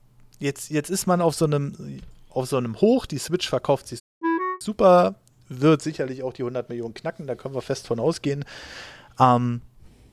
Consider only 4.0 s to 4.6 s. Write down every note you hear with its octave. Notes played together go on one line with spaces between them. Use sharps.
E4
F#4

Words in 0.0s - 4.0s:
jetzt, jetzt ist man auf so einem, auf so einem Hoch, die Switch verkauft sich